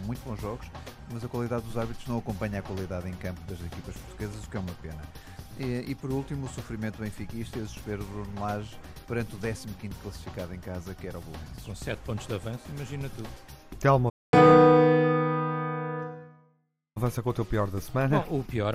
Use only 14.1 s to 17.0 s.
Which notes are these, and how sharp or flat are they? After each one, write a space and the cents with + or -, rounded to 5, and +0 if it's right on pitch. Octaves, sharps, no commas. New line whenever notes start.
D#3 -5 B3 -10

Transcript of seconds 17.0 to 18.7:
avança com o teu pior da semana. Bom, o pior,